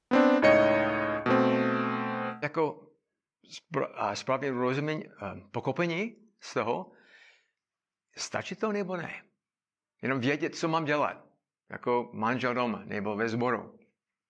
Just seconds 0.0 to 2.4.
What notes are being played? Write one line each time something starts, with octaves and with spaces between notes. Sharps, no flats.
B3 C4 D4
C#2 A2 D#4 C#5 D#5 C#7
B2 A3 C4